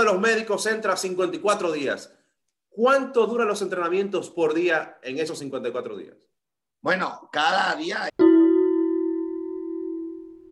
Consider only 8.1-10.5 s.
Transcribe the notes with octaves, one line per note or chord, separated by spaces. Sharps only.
E4 F#4